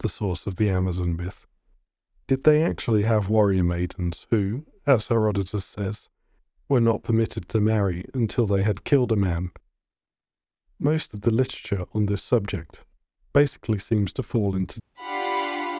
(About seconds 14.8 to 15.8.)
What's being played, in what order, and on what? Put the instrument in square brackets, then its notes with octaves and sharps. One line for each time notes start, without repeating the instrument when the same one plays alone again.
[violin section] D4 F4 G4 F5 F#5 B5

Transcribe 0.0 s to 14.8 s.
the source of the Amazon myth, did they actually have warrior maidens who, as Herodotus says, were not permitted to marry until they had killed a man most of the literature on this subject basically seems to fall into